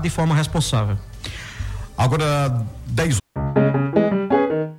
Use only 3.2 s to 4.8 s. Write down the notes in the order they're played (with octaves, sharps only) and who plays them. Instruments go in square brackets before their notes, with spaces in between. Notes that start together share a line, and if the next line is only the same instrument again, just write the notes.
[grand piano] C#2
C#3 G#3
C#3
E3 G#3
G3
C#4 G#4 B4
D#3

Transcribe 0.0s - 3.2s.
de forma responsável. Agora, 10